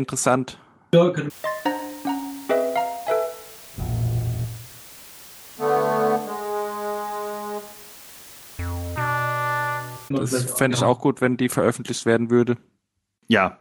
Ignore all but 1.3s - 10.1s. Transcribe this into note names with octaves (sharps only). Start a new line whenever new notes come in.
D#5 C6 A6
D4 C5 F#5 A#5 A#6
C#4 F#5 A#5
C4 G#4 B4 D#5 E5
F5 A#5
A4 B4 E5 G#5
E1 A#1 F#2
D3 A3 B3
G#3
F2
B2 D4